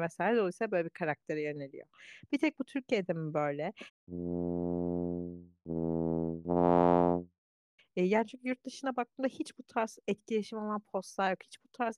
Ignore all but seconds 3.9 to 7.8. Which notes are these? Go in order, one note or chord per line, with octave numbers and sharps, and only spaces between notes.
F2
E2
F2